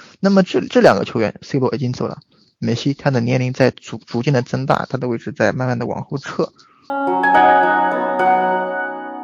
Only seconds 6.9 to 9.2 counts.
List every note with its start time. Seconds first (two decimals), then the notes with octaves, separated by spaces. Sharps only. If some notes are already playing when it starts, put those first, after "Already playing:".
Already playing: C#4
7.07 F#3
7.23 G#5
7.34 D#4 F#5
7.63 F#3
7.91 B3
8.19 F#3 F#5